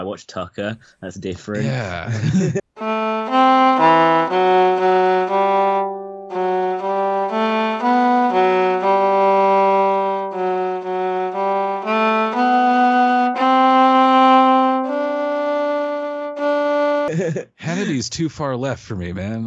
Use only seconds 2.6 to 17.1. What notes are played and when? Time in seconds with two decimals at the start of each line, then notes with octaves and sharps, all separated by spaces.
2.79 A3
3.29 C4
3.80 E3
4.30 F#3
4.80 F#3
5.31 G3
6.31 F#3
6.82 G3
7.32 A3
7.83 B3
8.33 F#3
8.84 G3
10.34 F#3
10.85 F#3
11.35 G3
11.85 A3
12.35 B3
13.37 C4
14.88 D4
16.39 D4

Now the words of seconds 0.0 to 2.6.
I watch Tucker. That's different." Yeah.